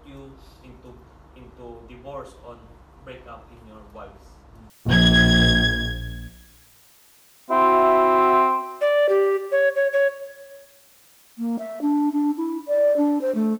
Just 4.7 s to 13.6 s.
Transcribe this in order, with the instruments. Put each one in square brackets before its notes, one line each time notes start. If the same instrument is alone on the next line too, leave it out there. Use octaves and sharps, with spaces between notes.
[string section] A#1 G#6
[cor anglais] C4 [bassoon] E4 [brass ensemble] F#4 E5
[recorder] D5
G4
C#5
C#5
C#5
[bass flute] A#3
E5
D4
D4
E4
D5
D4
C5
A3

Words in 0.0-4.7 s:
you into into divorce on breakup in your wives.